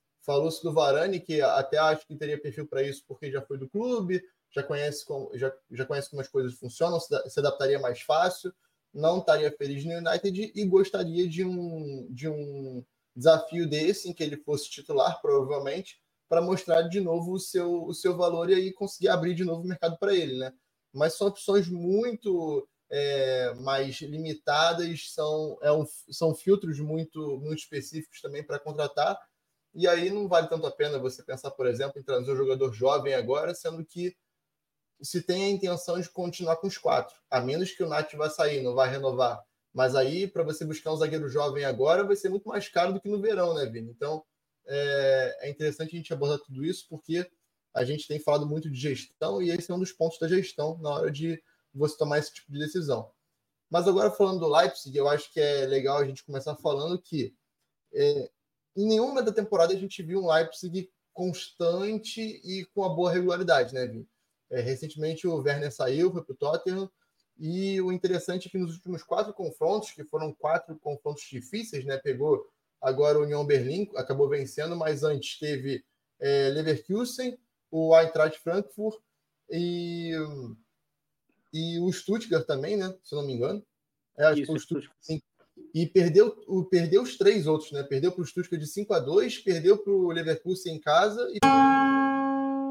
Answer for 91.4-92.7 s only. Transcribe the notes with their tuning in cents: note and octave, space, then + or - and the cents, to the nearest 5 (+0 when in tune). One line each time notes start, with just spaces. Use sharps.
C#4 -35